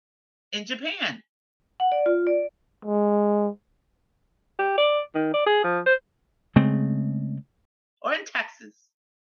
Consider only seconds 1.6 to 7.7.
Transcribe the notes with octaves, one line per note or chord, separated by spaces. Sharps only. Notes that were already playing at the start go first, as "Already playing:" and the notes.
F#5
D5
F4
D5
G#3
G4
D5
D#3
D5
G#4
F3
C5
C#3 G#3 A3 C4